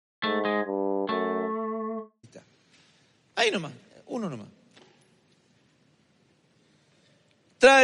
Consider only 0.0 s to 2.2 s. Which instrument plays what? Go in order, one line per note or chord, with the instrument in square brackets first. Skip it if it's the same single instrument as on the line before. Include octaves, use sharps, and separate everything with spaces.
[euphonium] G#2 [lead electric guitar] A3
[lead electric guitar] G#3
[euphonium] G2
[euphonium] F#2 [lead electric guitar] A3